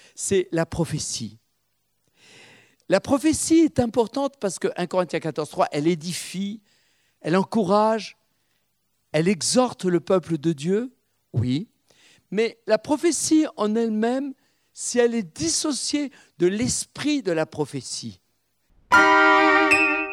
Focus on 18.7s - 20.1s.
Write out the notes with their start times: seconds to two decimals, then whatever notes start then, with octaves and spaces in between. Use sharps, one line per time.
18.92 D#4 G4 B5 F6
19.71 D#7 E7